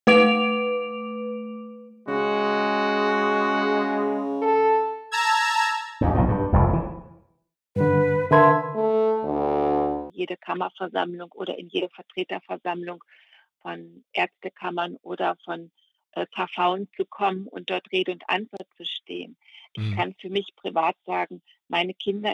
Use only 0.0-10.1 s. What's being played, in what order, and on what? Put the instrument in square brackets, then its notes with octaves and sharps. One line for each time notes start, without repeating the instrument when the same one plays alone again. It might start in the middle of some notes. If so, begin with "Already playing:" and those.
[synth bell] A3 B4 D6 D7 F7
[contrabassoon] C#3 [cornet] G#3 [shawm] F#4
[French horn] A4
[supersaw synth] A5 A#5 E6 G#6
[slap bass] D#2 G#2
B1 A2
G2
F1 C2 F2
G#2 E3
[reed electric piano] G2 D3 [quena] B4
[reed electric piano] D3 B4 G#6 [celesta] A#4 A5 C6 [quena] E5
[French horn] A3
D2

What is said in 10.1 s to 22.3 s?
jede Kammerversammlung oder in jede Vertreterversammlung von Ärztekammern oder von äh, KVen zu kommen und dort Rede und Antwort zu stehen. Ich mhm. kann für mich privat sagen, meine Kinder,